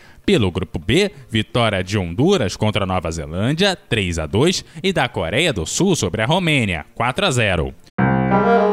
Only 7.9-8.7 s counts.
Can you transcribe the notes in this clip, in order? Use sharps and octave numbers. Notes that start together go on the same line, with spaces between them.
C2
G3 G#3
A#3
G#3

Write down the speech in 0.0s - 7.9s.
Pelo grupo B, vitória de Honduras contra Nova Zelândia, 3 a 2, e da Coreia do Sul sobre a Romênia, 4 a 0.